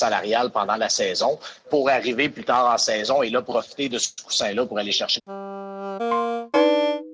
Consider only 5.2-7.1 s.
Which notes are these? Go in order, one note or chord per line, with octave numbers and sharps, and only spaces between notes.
G3
A#3
C6
D4 D#4 B4